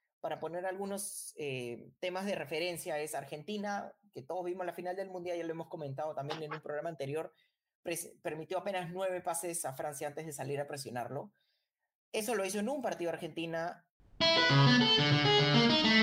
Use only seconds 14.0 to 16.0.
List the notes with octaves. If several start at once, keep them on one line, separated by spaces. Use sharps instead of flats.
E4
B4
C#3
B3
A4
D3
D3
G#4
D3
A#3
D#4
A3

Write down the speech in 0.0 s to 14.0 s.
para poner algunos eh, temas de referencia, es Argentina, que todos vimos la final del Mundial, ya lo hemos comentado también en un programa anterior, permitió apenas nueve pases a Francia antes de salir a presionarlo. Eso lo hizo en un partido Argentina.